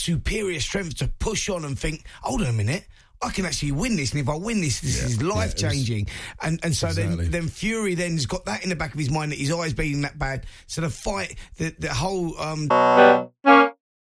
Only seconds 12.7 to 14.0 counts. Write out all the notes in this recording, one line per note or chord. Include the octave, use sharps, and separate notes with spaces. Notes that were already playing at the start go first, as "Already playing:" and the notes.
Already playing: B2 F#3
G3 B3
A#3 C#4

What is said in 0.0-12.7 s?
superior strength to push on and think, hold on a minute. I can actually win this, and if I win this, this is life changing. and and so Exactly. then then Fury then's got that in the back of his mind that his eyes being that bad. So the fight, the the whole um,